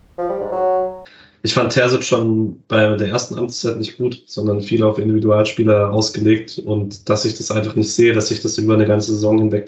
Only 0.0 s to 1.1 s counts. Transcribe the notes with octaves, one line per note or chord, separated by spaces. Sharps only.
F3
G3
G#2
F#3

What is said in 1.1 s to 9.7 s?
ich fand Terzic schon bei der ersten Amtszeit nicht gut, sondern viel auf Individualspieler ausgelegt und dass ich das einfach nicht sehe, dass sich das über eine ganze Saison hinweg